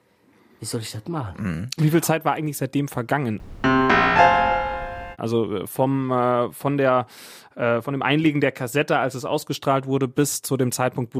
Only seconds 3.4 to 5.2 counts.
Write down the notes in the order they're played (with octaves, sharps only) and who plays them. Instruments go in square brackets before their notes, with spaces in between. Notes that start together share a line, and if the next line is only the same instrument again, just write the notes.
[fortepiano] C3
A#1
C5 F5 G#5 A5